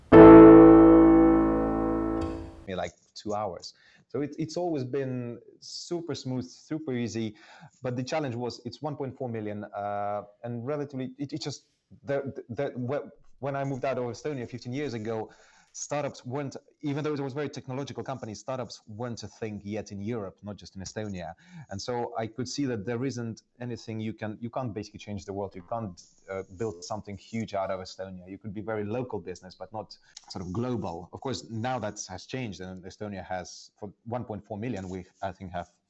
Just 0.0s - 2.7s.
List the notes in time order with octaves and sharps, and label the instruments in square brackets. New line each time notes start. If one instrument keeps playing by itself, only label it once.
[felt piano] A1 E3 A4 E5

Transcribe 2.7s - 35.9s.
me like two hours. So it, it's always been super smooth, super easy. But the challenge was it's 1.4 million uh, and relatively, it, it just, the, the, when I moved out of Estonia 15 years ago, startups weren't, even though it was very technological company, startups weren't a thing yet in Europe, not just in Estonia. And so I could see that there isn't anything you can, you can't basically change the world. You can't uh, build something huge out of Estonia. You could be very local business, but not sort of global. Of course, now that has changed, and Estonia has for 1.4 million. We I think have